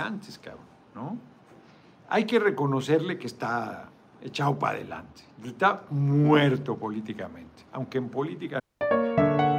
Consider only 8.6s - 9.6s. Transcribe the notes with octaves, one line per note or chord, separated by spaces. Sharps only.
D5
A#3 C#5
D3 E5
F#5